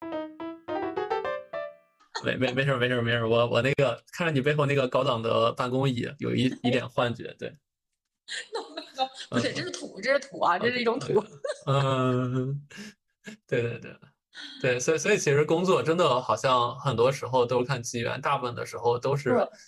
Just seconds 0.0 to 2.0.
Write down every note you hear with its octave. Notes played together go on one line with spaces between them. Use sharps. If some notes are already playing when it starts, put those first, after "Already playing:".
E4
D#4
E4
D#4 F4
G4
E4 F#4
F#4 G#4
G4 A4
C5 D5
D5 E5